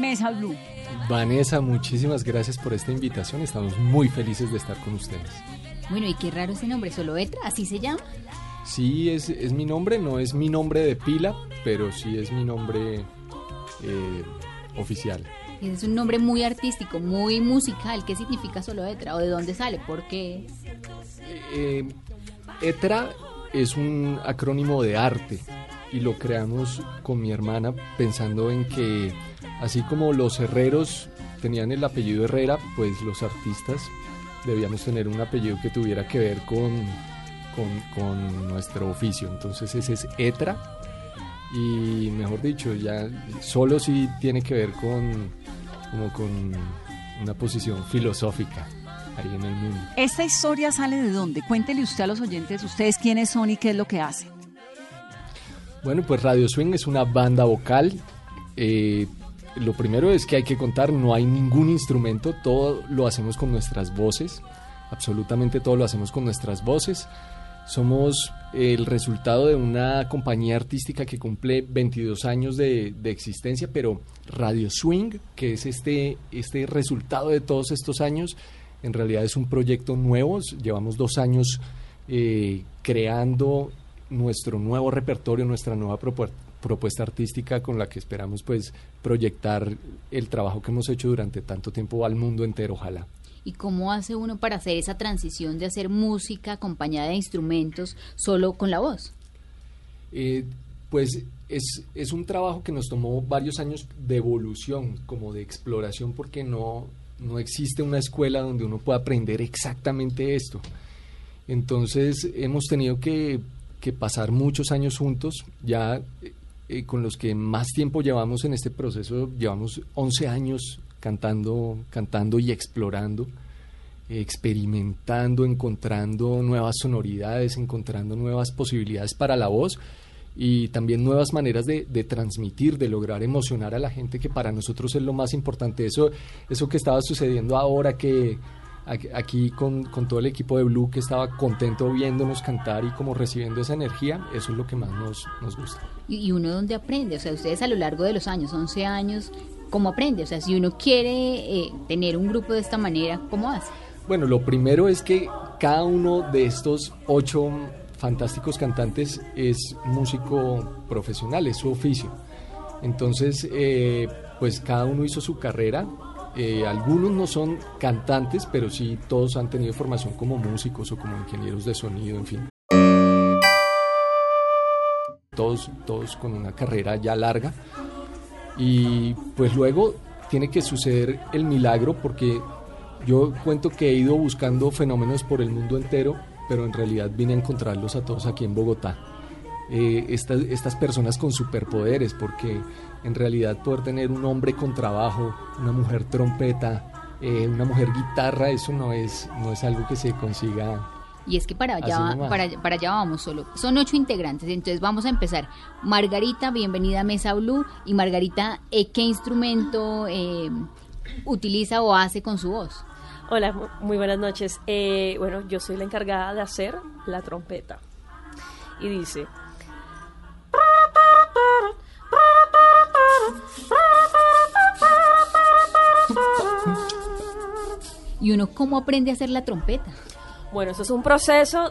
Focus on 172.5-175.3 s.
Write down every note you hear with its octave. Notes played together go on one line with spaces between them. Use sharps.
F#2 D5
G5 B5